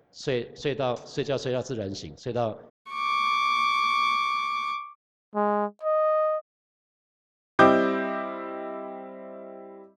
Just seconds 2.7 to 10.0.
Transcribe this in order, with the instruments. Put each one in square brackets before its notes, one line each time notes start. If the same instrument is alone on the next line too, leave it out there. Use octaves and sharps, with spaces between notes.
[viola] C#6 D6
[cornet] G#3
D#5
[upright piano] G3 C4 E4 D#5 D6 G6